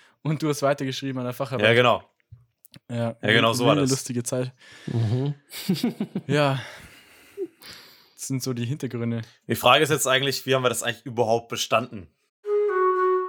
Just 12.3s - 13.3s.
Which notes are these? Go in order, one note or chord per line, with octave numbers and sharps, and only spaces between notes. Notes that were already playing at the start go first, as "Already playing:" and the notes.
G#4
F#4
F#4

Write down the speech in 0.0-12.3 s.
Und du hast weitergeschrieben an der Ja, genau. Facharbeit. genau. Ja, Ja, genau so war das. lustige Zeit. Mhm. Ja. Das sind so die Hintergründe. Die Frage ist jetzt eigentlich, wie haben wir das eigentlich überhaupt bestanden?